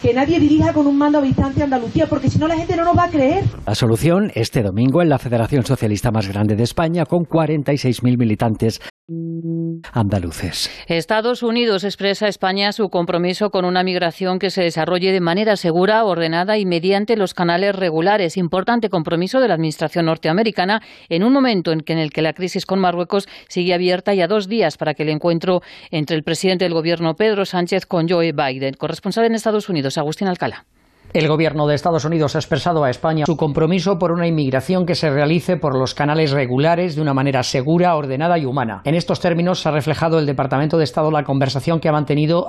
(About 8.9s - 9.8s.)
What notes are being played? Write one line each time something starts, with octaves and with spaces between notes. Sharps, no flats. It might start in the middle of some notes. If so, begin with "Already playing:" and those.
E3
E3